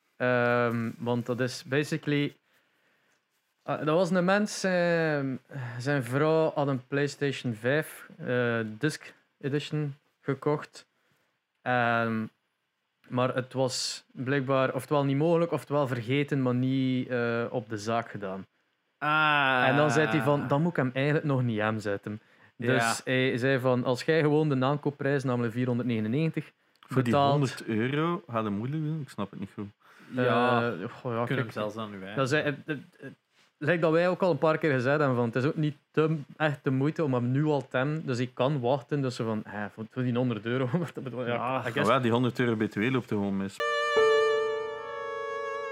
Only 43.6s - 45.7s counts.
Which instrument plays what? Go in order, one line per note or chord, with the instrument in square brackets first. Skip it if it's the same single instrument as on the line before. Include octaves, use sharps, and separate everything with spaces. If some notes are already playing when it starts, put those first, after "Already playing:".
Already playing: [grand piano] A#4 [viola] D5
[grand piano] A4
[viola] C#5